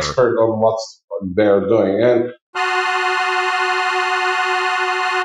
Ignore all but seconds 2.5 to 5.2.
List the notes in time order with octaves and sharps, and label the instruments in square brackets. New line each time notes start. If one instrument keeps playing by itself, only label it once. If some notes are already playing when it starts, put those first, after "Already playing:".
[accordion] F#4 A5 C6 D#6 F6 F#6